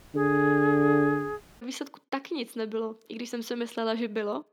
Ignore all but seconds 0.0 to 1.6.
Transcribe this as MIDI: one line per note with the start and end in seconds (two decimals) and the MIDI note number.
0.15 1.30 50
0.15 1.35 68